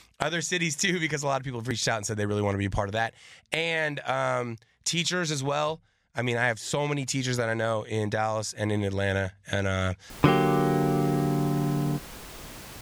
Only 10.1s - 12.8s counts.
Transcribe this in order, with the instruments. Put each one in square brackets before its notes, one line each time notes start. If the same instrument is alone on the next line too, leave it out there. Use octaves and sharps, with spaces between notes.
[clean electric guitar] D3 F#3 A#3 G4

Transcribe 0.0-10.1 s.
other cities too, because a lot of people have reached out and said they really want to be a part of that, and um, teachers as well. I mean, I have so many teachers that I know in Dallas and in Atlanta, and uh,